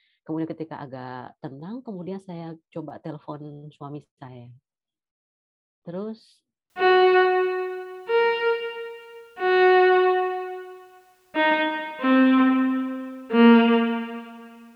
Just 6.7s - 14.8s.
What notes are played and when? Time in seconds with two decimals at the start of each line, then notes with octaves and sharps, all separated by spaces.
6.78 F#4
8.09 A#4
9.40 F#4
11.35 D#4
12.01 C4
13.32 A#3